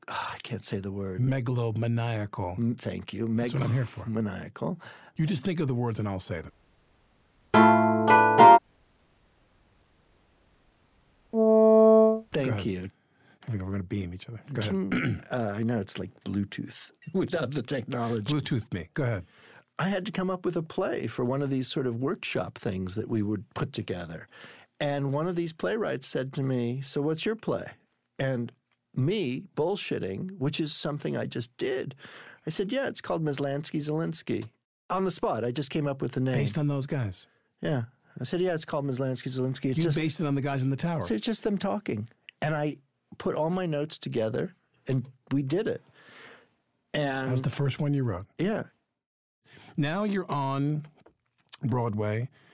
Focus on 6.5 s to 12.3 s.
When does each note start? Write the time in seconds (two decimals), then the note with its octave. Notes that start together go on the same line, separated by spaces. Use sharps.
7.54 A2 A3 E4 F4
8.08 D4 B4
8.38 G3 A#3 F4 A#4
11.35 A3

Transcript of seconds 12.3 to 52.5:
Thank you. I think we're going to beam each other. Go ahead. Uh, I know it's like Bluetooth without the technology. Bluetooth me. Go ahead. I had to come up with a play for one of these sort of workshop things that we would put together. And one of these playwrights said to me, So what's your play? And me bullshitting, which is something I just did, I said, Yeah, it's called Mizlansky Zilinsky. On the spot, I just came up with the name. Based on those guys. yeah. I said, Yeah, it's called Mizlansky Zilinsky. It's You just, based it on the guys in the tower. so it's just them talking. And I put all my notes together and we did it. And That was the first one you wrote. yeah, Now you're on Broadway.